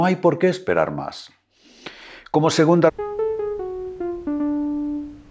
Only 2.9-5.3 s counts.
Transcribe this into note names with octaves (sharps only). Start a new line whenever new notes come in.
G#4
A4
G#4
F#4
F4
D4
D4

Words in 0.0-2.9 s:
hay por qué esperar más. Como segunda